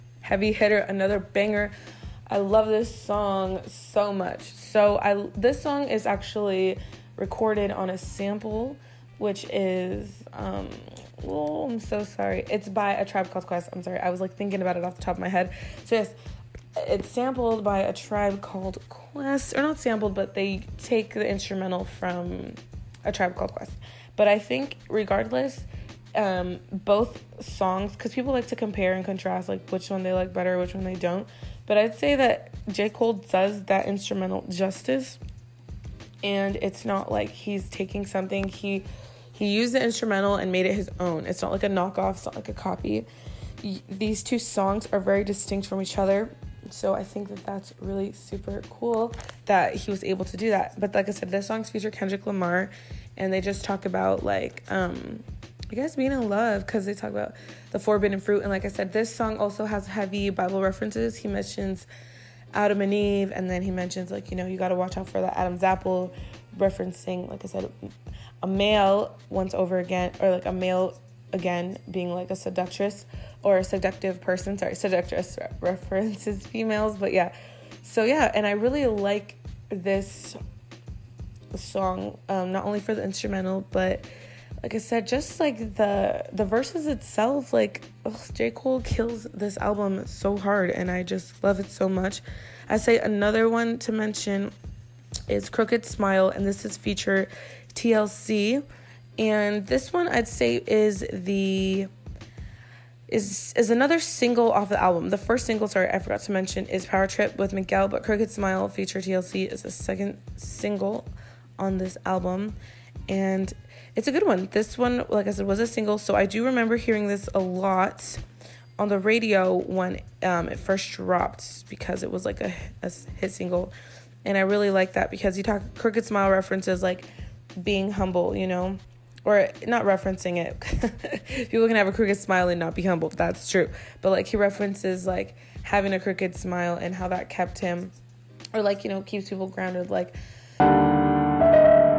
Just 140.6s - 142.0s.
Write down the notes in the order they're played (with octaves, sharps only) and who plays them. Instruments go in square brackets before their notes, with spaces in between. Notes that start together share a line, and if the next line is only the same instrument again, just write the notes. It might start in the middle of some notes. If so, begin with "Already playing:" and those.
Already playing: [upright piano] D#2 D3 G3 A#3 D4 [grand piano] F#5
[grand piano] E5
D#5
E5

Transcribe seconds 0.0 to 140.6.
heavy hitter, another banger. I love this song so much. So I this song is actually recorded on a sample, which is um oh I'm so sorry. It's by a tribe called Quest. I'm sorry. I was like thinking about it off the top of my head. So yes, it's sampled by a tribe called Quest, or not sampled, but they take the instrumental from a tribe called Quest. But I think, regardless, um, both songs, because people like to compare and contrast, like which one they like better, which one they don't. But I'd say that J. Cole does that instrumental justice, and it's not like he's taking something he he used the instrumental and made it his own. It's not like a knockoff. It's not like a copy. These two songs are very distinct from each other. So I think that that's really super cool that he was able to do that. But like I said, this song's feature Kendrick Lamar and they just talk about like um I guess being in love because they talk about the forbidden fruit. And like I said, this song also has heavy Bible references. He mentions Adam and Eve, and then he mentions like you know you got to watch out for the Adam's apple, referencing like I said, a male once over again, or like a male again being like a seductress or a seductive person. Sorry, seductress references females, but yeah. So yeah, and I really like this song, um, not only for the instrumental, but like I said, just like the the verses itself, like ugh, J. Cole kills this album so hard, and I just love it so much. I say another one to mention is Crooked Smile, and this is feature TLC, and this one I'd say is the is is another single off the album. The first single, sorry, I forgot to mention, is Power Trip with Miguel, but Crooked Smile feature TLC is the second single on this album and it's a good one. This one, like I said, was a single, so I do remember hearing this a lot on the radio when um, it first dropped because it was like a, a hit single, and I really like that because you talk crooked smile references like being humble, you know, or not referencing it. People can have a crooked smile and not be humble. That's true, but like he references like having a crooked smile and how that kept him, or like you know keeps people grounded, like